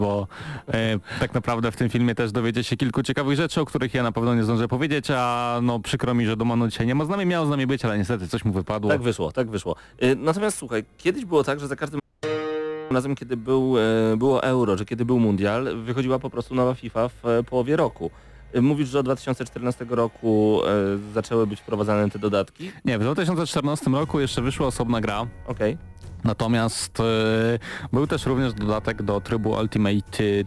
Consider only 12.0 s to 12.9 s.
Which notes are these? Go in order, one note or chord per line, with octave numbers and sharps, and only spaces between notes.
D#3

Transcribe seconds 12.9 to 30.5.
razem, kiedy był, e, było Euro, czy kiedy był Mundial, wychodziła po prostu nowa FIFA w e, połowie roku. Mówisz, że od 2014 roku e, zaczęły być wprowadzane te dodatki? Nie, w 2014 roku jeszcze wyszła osobna gra, Okej. Natomiast e, był też również dodatek do trybu Ultimate